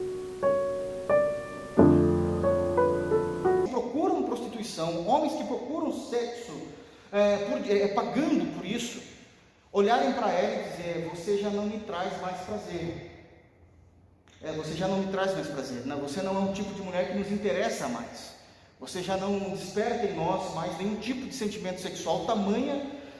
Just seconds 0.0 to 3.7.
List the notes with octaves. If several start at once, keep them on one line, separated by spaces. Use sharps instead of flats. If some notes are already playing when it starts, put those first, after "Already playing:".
Already playing: F#4
C#5
D5
F2 D3 F3 A3 D4
C#5
B4
A4
F#4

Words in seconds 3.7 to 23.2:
procuram prostituição, homens que procuram sexo, é, por, é, pagando por isso, olharem para ela e dizer: Você já não me traz mais prazer é, você já não me traz mais prazer. Não, você não é um tipo de mulher que nos interessa mais. Você já não desperta em nós mais nenhum tipo de sentimento sexual, tamanha,